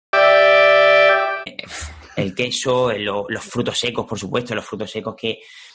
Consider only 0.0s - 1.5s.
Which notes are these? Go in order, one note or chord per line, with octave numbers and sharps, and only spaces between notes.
G4 D5 E5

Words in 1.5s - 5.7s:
el queso, los frutos secos, por supuesto, los frutos secos que